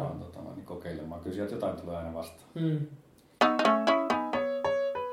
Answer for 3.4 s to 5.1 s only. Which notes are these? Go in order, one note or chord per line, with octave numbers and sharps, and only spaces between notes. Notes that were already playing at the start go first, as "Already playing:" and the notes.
B3 D#4 C#6 E6
D#4
A3 C#4 C#6 E6
C#4 E4 B5 D#6
B3 D#4 G#5 B5
B3 C#5
C#5
B4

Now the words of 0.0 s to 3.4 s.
vaan tota, niin kokeilemaan. Kyllä sieltä jotain tulee aina vastaan. Mm.